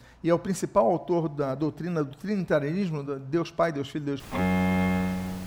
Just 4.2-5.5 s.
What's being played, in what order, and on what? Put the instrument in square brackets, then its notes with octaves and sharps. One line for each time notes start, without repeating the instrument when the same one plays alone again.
[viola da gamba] F#2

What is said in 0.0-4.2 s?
e é o principal autor da doutrina do trinitarismo, Deus Pai, Deus Filho e Deus